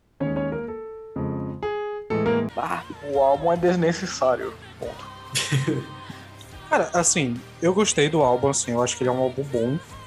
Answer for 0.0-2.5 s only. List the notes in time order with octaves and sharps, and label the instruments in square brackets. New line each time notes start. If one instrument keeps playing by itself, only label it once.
[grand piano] D#2 D#3 G#3 C#4 C#5
C#4 C#5
A#3 A#4
A4
F2 C#3 F3 G#3
G#4
A2 E3 G#3 A4
A#3 A#4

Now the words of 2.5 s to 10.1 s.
Ah. O álbum é desnecessário. Ponto. Cara, assim, eu gostei do álbum, assim, eu acho que ele é um álbum bom.